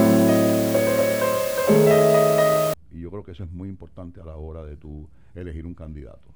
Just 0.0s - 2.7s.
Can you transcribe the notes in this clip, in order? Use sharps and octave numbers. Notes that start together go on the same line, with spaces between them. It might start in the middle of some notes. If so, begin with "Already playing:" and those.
Already playing: A2 F#3 C4 E4 C#5
D#5
C#5
C5
C#5
C5
C5
D#3 A3 D#4 G#4 C#5
E5
D#5
D#5
D#5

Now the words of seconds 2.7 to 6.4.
Y yo creo que eso es muy importante a la hora de tú elegir un candidato.